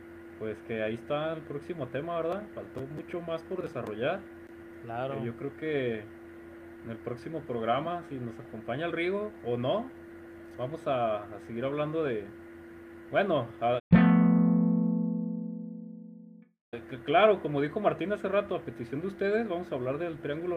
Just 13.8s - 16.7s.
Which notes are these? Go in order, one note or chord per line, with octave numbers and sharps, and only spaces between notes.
F3 A3 B3